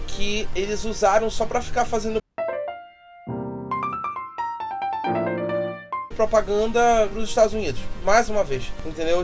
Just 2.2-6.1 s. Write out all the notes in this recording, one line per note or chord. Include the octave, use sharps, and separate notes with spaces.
E5
C5
D5
F5
E2 C3 G3 A#3
C6
D6
E6
D6
C6
A#5
A5
G5
G5
A5
A2 F3 A#3 D4 G5
E5
C5
D5
D5
C6